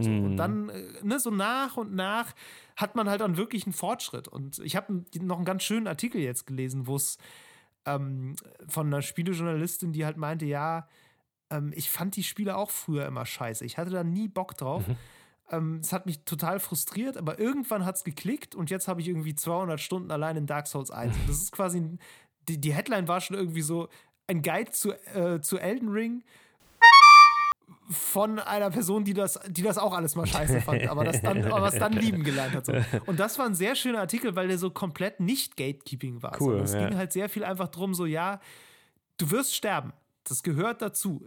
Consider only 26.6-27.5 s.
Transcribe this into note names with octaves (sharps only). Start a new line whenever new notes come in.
A#5
C#6
D6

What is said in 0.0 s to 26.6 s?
So. Mm. Und dann, äh, ne, so nach und nach hat man halt dann wirklich einen Fortschritt. Und ich habe noch einen ganz schönen Artikel jetzt gelesen, wo es ähm, von einer Spielejournalistin, die halt meinte, ja, ähm, ich fand die Spiele auch früher immer scheiße. Ich hatte da nie Bock drauf. Mhm. Ähm, es hat mich total frustriert, aber irgendwann hat es geklickt und jetzt habe ich irgendwie 200 Stunden allein in Dark Souls 1. Und das ist quasi, die, die Headline war schon irgendwie so, ein Guide zu, äh, zu Elden Ring